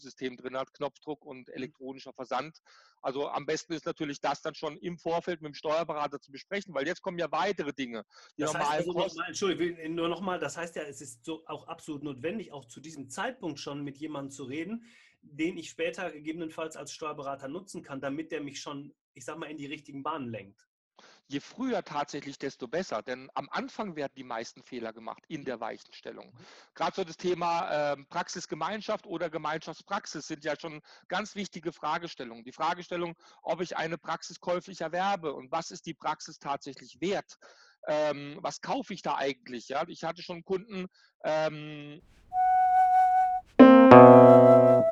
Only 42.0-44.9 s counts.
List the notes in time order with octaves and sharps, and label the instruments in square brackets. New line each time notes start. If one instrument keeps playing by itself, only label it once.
[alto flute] F#5
[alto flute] A#3 [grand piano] C4
[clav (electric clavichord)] B2 [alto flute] E5